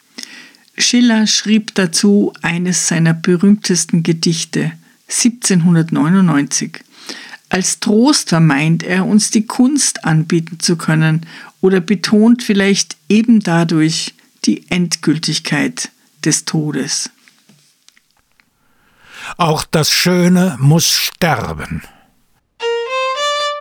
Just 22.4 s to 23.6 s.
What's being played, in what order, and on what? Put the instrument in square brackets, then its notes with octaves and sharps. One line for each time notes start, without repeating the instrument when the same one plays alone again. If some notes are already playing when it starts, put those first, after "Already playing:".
[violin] A#4
C5
D5